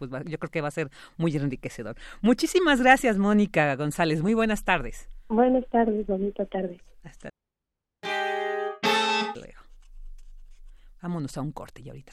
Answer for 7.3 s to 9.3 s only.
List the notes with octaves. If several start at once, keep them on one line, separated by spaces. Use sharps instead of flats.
G#3 G4
A3 C4 G#4 A4 A5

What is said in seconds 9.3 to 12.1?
luego. Vámonos a un corte y ahorita